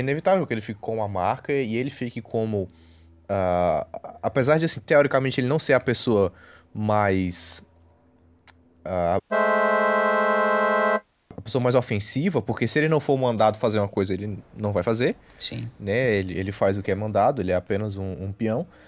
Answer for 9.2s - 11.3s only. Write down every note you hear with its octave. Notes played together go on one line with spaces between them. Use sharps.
G#3 A3 C5 E5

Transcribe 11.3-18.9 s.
a pessoa mais ofensiva, porque se ele não for mandado fazer uma coisa, ele não vai fazer. Sim. Né? Ele, ele faz o que é mandado, ele é apenas um, um peão.